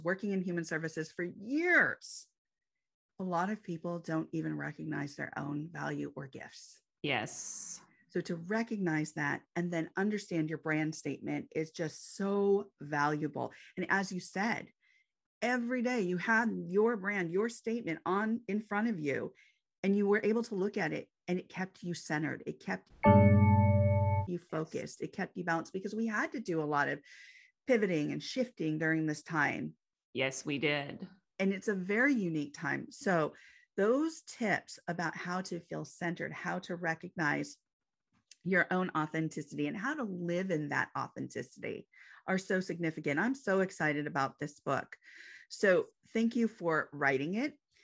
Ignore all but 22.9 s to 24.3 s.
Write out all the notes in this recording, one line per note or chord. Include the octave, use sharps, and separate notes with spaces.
G2 A#2 G#3 D5 A5 C#7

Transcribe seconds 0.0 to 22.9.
working in human services for years a lot of people don't even recognize their own value or gifts. Yes. So to recognize that and then understand your brand statement is just so valuable. And as you said every day you had your brand your statement on in front of you and you were able to look at it and it kept you centered it kept